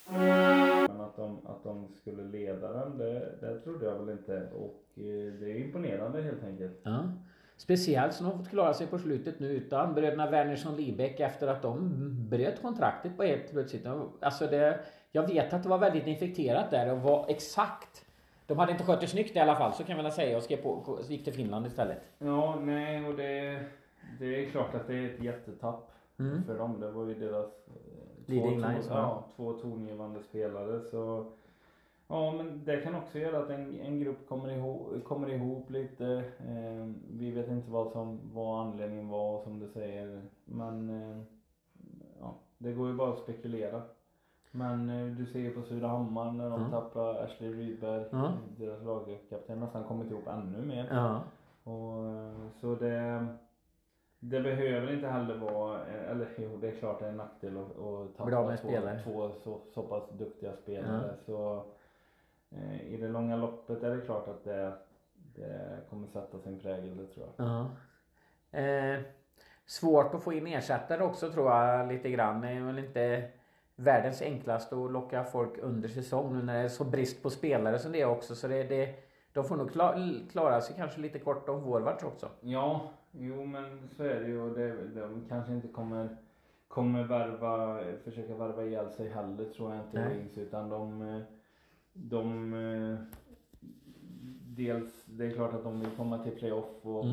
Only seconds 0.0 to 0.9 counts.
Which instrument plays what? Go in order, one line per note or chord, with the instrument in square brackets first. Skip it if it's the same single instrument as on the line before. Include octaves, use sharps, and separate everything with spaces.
[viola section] F#3 C#4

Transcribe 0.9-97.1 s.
Men att de, att de skulle leda den, det, det trodde jag väl inte. Och eh, det är imponerande helt enkelt. Ja. Speciellt som de har fått klara sig på slutet nu utan bröderna Wernersson Libeck efter att de bröt kontraktet på helt plötsligt. Alltså det, jag vet att det var väldigt infekterat där och var exakt de hade inte skött det snyggt i alla fall, så kan jag väl säga. Och skrev på, gick till Finland istället. Ja, nej, och det, det är klart att det är ett jättetapp Mm. för dem. Det var ju deras eh, två, Leading ton- ja, två tongivande spelare. Så Ja, men det kan också göra att en, en grupp kommer ihop, kommer ihop lite. Eh, vi vet inte vad som vad anledningen var som du säger. Men eh, ja, det går ju bara att spekulera. Men eh, du ser ju på Surahammar när de Mm. tappar Ashley Rydberg, Mm. deras lagkapten, nästan kommit ihop ännu mer. Ja. Och, eh, så det, det behöver inte heller vara, eh, eller jo det är klart det är en nackdel att, att tappa två, två så, så pass duktiga spelare. Så eh, i det långa loppet är det klart att det, det kommer sätta sin prägel, det tror jag. ja. Eh, svårt att få in ersättare också tror jag lite grann. Det är väl inte världens enklaste att locka folk under säsong nu när det är så brist på spelare som det är också. Så det, det, de får nog kla, klara sig kanske lite kort om forwards också. Ja, jo men så är det ju och det, de kanske inte kommer kommer värva, försöka värva ihjäl sig heller tror jag inte. Wings utan de, de Dels, det är klart att de vill komma till playoff och Mm.